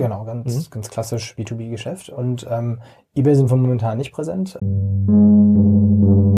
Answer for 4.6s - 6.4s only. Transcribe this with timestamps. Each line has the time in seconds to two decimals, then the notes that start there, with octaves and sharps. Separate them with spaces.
4.62 G2
5.08 G#3
5.55 G2
6.03 G2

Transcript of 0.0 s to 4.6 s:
Genau, ganz, mhm. ganz klassisch B2B-Geschäft. Und ähm, eBay sind wir momentan nicht präsent.